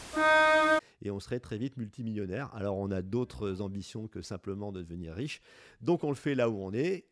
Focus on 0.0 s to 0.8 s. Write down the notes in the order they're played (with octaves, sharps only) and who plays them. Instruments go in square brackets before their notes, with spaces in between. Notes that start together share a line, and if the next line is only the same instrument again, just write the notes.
[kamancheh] D#4